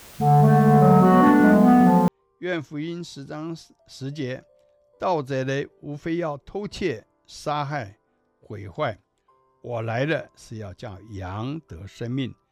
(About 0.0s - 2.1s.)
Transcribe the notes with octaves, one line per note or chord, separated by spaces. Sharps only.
D3 A3
G#3 A3
D3 G#3
F#3
B3 F#4
B3
D4
A3
F#3 G#3
F#3
B3
F3 F#3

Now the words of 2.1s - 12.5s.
愿福音十章十节，盗贼来无非要偷窃、杀害、毁坏。我来了是要叫羊得生命，